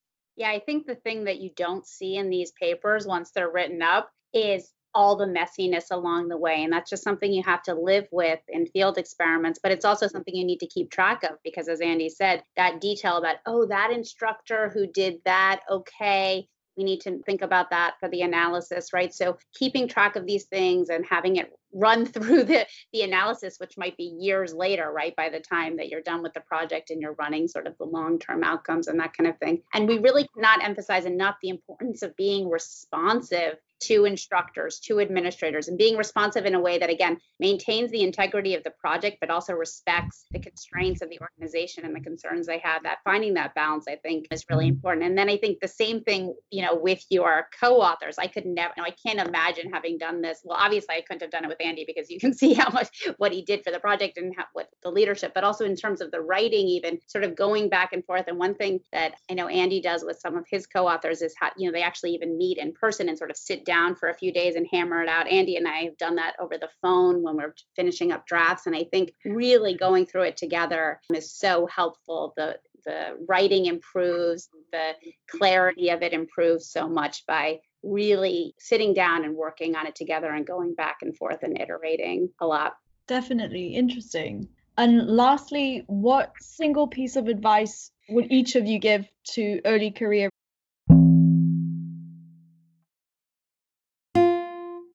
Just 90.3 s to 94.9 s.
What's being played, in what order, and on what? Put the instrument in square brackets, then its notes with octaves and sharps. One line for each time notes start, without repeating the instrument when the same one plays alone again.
[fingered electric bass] E3 C4
[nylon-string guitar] F4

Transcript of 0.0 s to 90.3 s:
Yeah i think the thing that you don't see in these papers once they're written up is all the messiness along the way. And that's just something you have to live with in field experiments, but it's also something you need to keep track of because, as Andy said, that detail about, oh, that instructor who did that, okay, we need to think about that for the analysis, right? So keeping track of these things and having it run through the the analysis which might be years later right by the time that you're done with the project and you're running sort of the long-term outcomes and that kind of thing and we really cannot emphasize enough the importance of being responsive to instructors, to administrators, and being responsive in a way that, again, maintains the integrity of the project, but also respects the constraints of the organization and the concerns they have. That finding that balance, I think, is really important. And then I think the same thing, you know, with your co-authors. I could never, I can't imagine having done this. Well, obviously, I couldn't have done it with Andy because you can see how much what he did for the project and how, what the leadership, but also in terms of the writing, even sort of going back and forth. And one thing that I know Andy does with some of his co-authors is how, you know, they actually even meet in person and sort of sit down for a few days and hammer it out. Andy and I have done that over the phone when we're finishing up drafts. And I think really going through it together is so helpful. The the writing improves, the clarity of it improves so much by really sitting down and working on it together and going back and forth and iterating a lot. Definitely interesting. And lastly, what single piece of advice would each of you give to early career